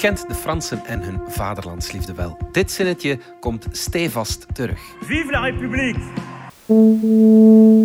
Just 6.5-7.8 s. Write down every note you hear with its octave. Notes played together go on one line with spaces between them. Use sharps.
A3
A3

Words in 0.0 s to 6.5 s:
kent de Fransen en hun vaderlandsliefde wel. Dit zinnetje komt stevast terug. Vive la République!